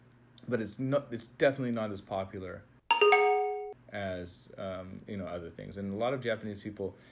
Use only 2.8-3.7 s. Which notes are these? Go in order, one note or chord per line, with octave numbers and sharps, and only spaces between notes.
A#5
G#4
F#5